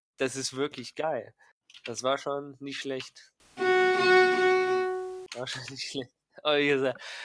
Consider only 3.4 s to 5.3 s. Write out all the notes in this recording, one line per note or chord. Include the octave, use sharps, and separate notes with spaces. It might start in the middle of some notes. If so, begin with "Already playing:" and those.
F#4
F#4
F#4